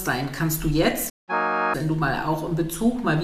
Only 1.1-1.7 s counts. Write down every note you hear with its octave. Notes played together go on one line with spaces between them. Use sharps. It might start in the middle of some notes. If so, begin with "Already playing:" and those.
F#3 A#3 D#4 G#5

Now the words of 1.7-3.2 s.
wenn du mal auch in Bezug mal